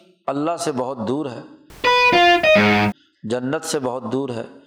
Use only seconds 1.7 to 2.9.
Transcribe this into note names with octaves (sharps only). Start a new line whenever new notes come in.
B4
F4
D#5
G#2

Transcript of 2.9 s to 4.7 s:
جنت سے بہت دور ہے،